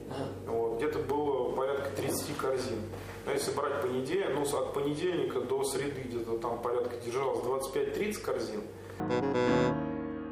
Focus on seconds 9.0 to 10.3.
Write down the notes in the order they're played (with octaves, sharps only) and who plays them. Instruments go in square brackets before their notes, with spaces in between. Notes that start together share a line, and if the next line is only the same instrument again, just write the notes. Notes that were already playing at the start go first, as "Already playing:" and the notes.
Already playing: [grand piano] G#1 G#2 D#3 F#3 A#3
[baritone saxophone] B2
C#3
B2
[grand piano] D#2 D#3 A#3 C#4 E4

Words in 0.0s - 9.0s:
Ага. Вот, где-то было порядка 30 корзин. Но если брать понедельник, ну, от понедельника до среды где-то там порядка держалось 25-30 корзин.